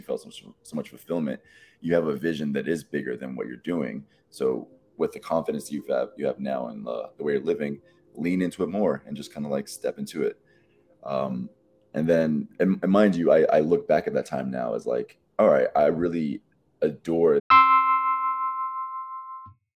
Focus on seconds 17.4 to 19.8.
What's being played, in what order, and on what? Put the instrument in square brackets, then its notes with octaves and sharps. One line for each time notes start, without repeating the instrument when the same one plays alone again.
[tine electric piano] C6 E6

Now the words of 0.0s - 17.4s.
you felt so, so much fulfillment you have a vision that is bigger than what you're doing so with the confidence you have you have now and the, the way you're living lean into it more and just kind of like step into it um, and then and, and mind you I, I look back at that time now as like all right i really adore